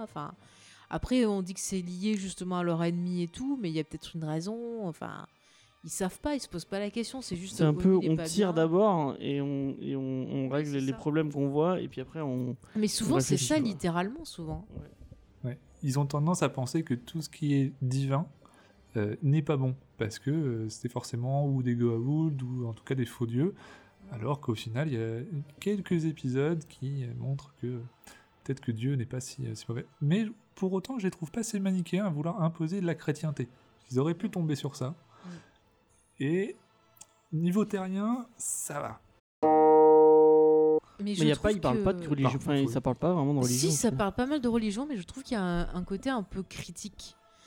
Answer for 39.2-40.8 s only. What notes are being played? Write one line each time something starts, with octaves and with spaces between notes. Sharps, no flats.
D#3